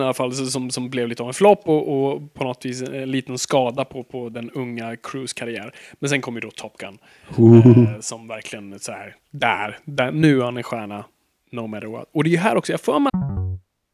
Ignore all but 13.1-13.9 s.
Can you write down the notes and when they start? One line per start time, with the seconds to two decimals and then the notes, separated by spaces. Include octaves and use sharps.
13.14 F#3
13.21 C#3
13.29 G2
13.37 F#2